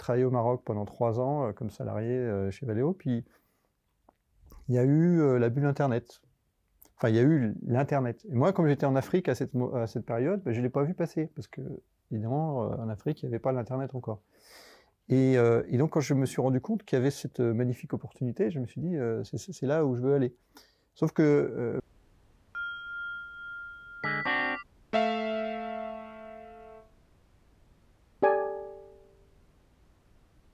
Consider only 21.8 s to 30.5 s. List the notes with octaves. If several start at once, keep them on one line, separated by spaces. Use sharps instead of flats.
F6
D3 G#3 B6
C4 D4 F#4 D6
A3 E5 F5
G4 A4 D5 G#5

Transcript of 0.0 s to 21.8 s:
travaillé au Maroc pendant trois ans comme salarié chez Valeo. Puis il y a eu la bulle Internet. Enfin, il y a eu l'Internet. Et moi, comme j'étais en Afrique à cette, période, ben, je ne l'ai pas vu passer, parce que, évidemment, euh, en Afrique, il n'y avait pas l'Internet encore. Euh, et, donc, quand je me suis rendu compte qu'il y avait cette magnifique opportunité, je me suis dit, euh, c'est là où je veux aller. Sauf que,